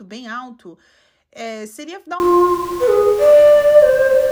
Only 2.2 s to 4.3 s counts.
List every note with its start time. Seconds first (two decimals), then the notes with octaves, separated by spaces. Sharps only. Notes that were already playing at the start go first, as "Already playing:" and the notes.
Already playing: F4
2.80 B4
2.88 G#4
3.19 D5
3.82 C5
4.14 D5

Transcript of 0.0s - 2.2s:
bem alto, é, seria dar